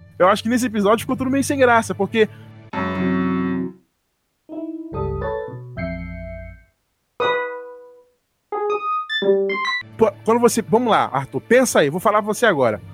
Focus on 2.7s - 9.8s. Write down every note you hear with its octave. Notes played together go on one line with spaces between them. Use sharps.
F#2 G#3 B4
C3 E3 F#3
D#4 E4
G1 C#2 G3 A4 D#6
A4 B4 C#5 A6
B2
A1 F2 E5 G6 C7 C#7
B4 D#6
G#4
D#6
A6
G3
C6
B6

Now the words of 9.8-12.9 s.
quando você. Vamos lá, Arthur, pensa aí, vou falar pra você agora.